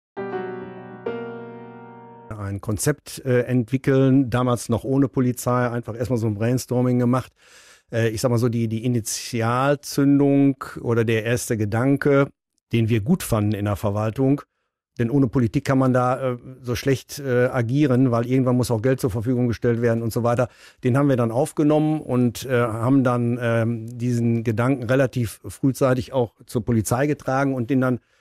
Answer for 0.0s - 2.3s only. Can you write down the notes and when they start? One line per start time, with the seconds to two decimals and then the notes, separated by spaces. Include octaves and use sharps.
0.17 B2 G3 G4
0.32 F#3 F#4
0.47 B2
0.61 F#3
0.77 B2
0.91 F#3
1.06 B2 A#3 A#4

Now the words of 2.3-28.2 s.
ein Konzept äh, entwickeln. Damals noch ohne Polizei, einfach erstmal so ein Brainstorming gemacht. Äh, ich sag mal so, die, die Initialzündung oder der erste Gedanke, den wir gut fanden in der Verwaltung. Denn ohne Politik kann man da äh, so schlecht äh, agieren, weil irgendwann muss auch Geld zur Verfügung gestellt werden und so weiter. Den haben wir dann aufgenommen und äh, haben dann ähm, diesen Gedanken relativ frühzeitig auch zur Polizei getragen und den dann